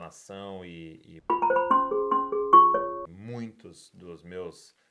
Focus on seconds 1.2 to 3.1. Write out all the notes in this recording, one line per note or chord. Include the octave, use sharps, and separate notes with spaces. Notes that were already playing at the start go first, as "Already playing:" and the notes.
F4 B5
A#5
C5
B5
C#4 C6
G#4
C#4 C6
G#4
F4 C#6
C#5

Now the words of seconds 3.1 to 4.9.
muitos dos meus